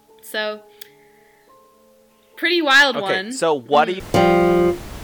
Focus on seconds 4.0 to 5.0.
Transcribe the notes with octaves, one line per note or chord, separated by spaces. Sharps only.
F3 G3